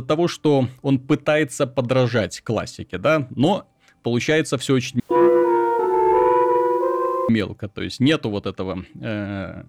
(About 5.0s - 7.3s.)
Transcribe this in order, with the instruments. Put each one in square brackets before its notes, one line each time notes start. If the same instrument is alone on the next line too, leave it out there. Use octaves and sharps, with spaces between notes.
[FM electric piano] F4 [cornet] B4
[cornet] A#4
[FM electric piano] F#4 [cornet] A4
[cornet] B4
B4
C5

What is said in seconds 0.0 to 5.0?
того, что он пытается подражать классике, да, но получается все очень